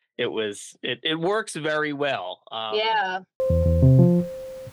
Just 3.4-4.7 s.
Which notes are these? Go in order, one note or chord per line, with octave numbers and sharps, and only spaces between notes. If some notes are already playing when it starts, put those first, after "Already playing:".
Already playing: C5
E2
E2
C3
F3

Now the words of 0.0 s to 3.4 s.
it was it it works very well. Um, yeah.